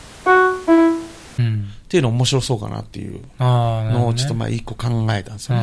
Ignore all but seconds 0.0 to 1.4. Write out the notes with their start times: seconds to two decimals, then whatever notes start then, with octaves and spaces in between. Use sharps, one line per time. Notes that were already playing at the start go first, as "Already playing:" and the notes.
0.27 F#4
0.68 E4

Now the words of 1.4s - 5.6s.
うん。っていうの面白そうかなっていう。のをちょっとまあ一個考えたんですよね。